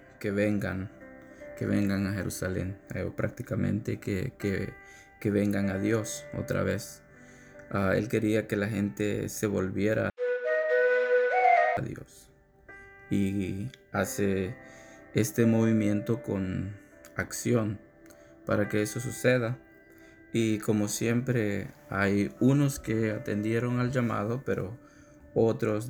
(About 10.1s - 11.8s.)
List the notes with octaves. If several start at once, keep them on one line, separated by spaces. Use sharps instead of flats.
B4
D#5
B4
F#5
F5
D#5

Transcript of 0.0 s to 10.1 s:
que vengan vengan a Jerusalén, eh, prácticamente que, que, vengan a Dios otra vez. Ah, él quería que la gente se volviera